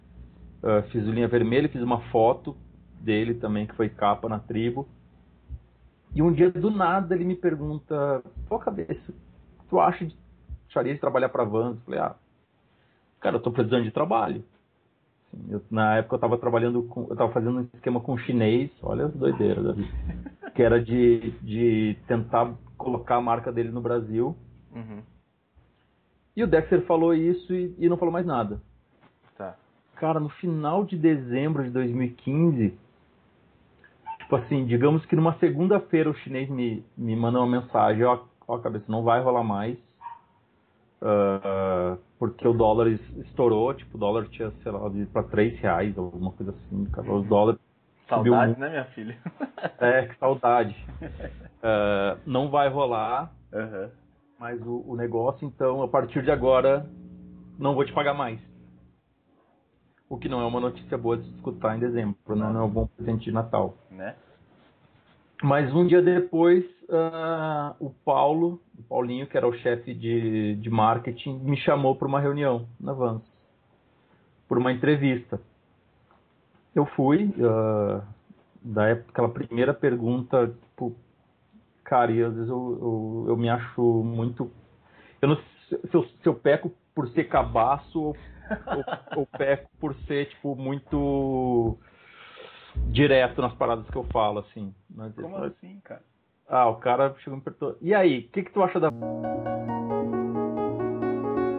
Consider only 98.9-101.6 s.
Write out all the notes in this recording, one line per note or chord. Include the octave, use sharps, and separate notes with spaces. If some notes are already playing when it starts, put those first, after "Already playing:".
Already playing: A#2
D#4 C#5 F#5
C#5 F#5
A#2
C#5 F#5
A#3 F#5 A#5
G#4 C#5
A#2
F#4
D#4 G#4
G#4
A#2
F#4
C#4 F#4
G#4
C#4 F#4